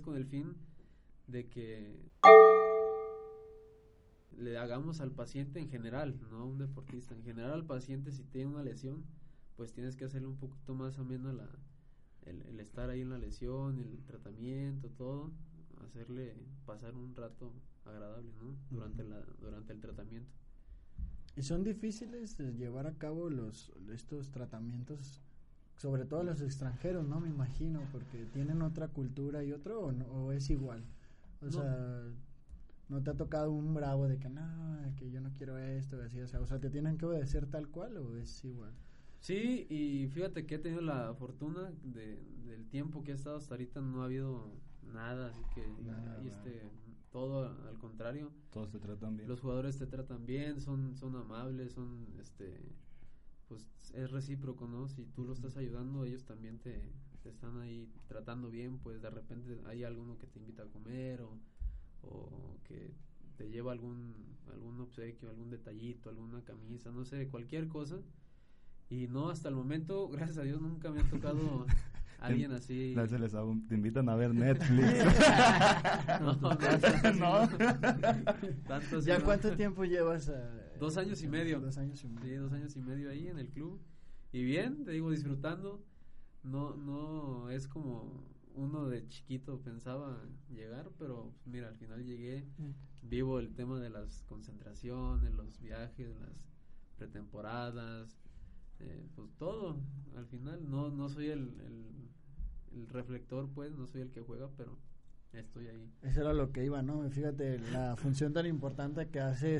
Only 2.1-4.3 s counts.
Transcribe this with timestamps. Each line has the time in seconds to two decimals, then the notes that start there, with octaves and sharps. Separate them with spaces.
2.24 A4 E5 G5 D6